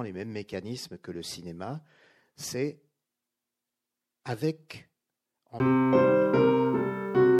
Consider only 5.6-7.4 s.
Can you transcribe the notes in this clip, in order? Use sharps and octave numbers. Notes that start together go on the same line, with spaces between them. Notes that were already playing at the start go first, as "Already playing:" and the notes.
Already playing: C3
D#3 G3 C5
C3 A#4
G3 A4
C3 F#4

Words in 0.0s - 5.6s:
les mêmes mécanismes que le cinéma. C'est avec, en